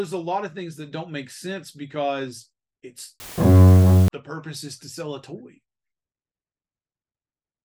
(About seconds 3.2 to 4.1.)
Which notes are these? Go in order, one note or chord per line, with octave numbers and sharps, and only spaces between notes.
F#2